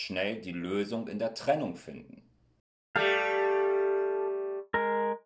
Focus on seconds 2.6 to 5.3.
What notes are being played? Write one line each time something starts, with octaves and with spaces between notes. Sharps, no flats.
G3 A3 G4 A4 F5
G#3 A#4